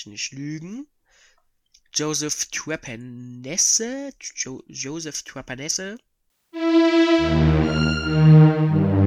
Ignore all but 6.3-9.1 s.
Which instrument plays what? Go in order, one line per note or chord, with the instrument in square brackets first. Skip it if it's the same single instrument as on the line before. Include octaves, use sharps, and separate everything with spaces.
[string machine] E4
D#2
F6
D#3
G2